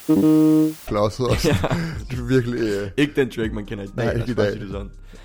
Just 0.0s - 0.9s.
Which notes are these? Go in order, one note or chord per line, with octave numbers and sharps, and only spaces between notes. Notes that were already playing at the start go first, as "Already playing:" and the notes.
D#3
G2
D#3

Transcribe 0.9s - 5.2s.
klodset. Og ja. det er virkelig... Øh, Ikke den Drake, man kender i dag. Nej, ikke i dag. sige Det sådan.